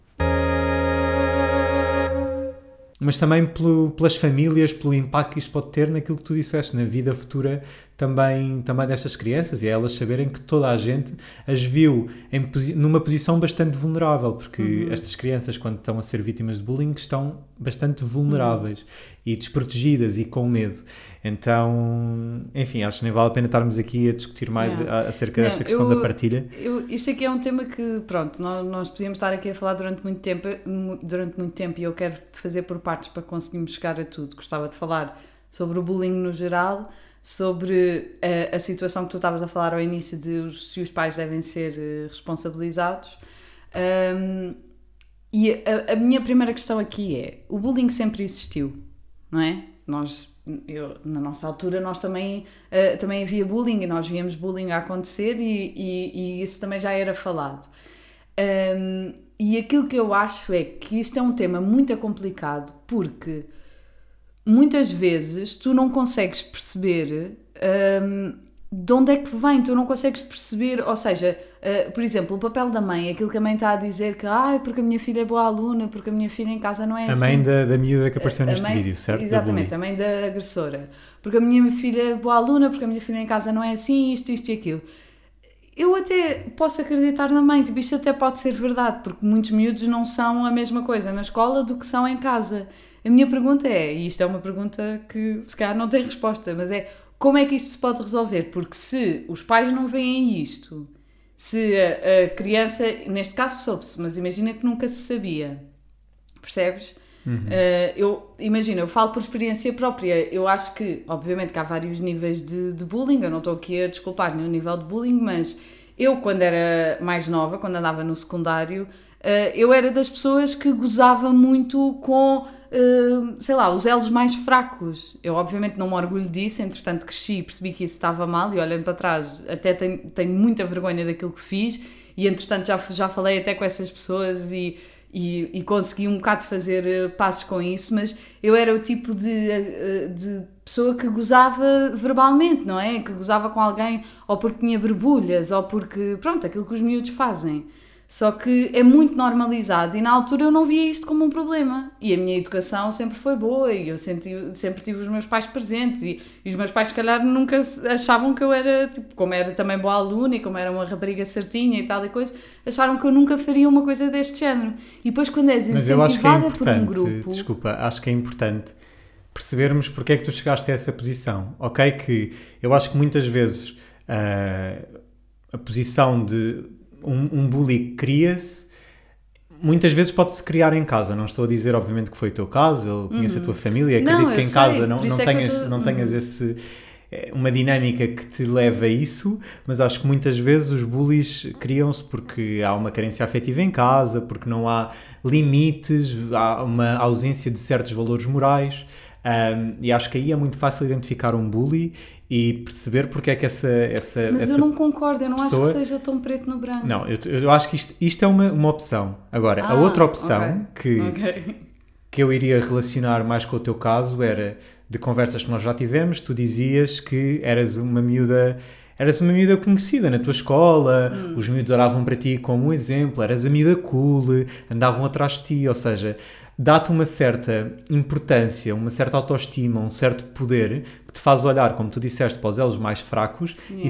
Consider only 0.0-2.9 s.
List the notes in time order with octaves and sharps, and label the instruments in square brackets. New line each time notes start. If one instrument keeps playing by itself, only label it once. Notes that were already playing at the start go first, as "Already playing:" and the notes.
[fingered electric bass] E2 [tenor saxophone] C#4 [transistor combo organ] G#4 A#4 D#5 [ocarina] C5